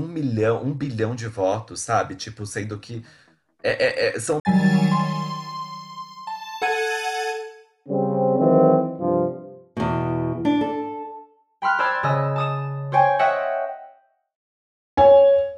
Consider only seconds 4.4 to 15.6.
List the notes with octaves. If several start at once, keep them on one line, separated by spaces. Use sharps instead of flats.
D#3 F#3 G3 G#5 A6
C6
A5
A4 F#5 A5 G#6 D#7
C#3 G3 C4
D#3 E3 F#3 G#3 C4
G2 C3 F3
E2 B2
D4
A4
G5 B5 C6 F6 F#6
C5 D5 A5 B5 E6 G#6
C#3 D#5 E6
A5 D#6 E7
C5 C#5 G5 G#5
C#5 D#5 E5 F#5 G5
C#5 G#5